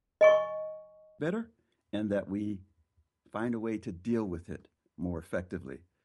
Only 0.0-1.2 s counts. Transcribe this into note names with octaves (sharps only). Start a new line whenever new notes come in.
D#5 G#5 C#6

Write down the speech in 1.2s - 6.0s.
better and that we find a way to deal with it more effectively.